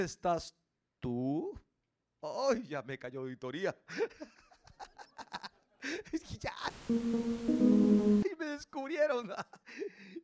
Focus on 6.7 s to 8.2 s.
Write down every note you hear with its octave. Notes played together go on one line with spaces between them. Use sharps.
A#3
A#3
B3 D#4
G#3 B3
G#3
G#3
G#3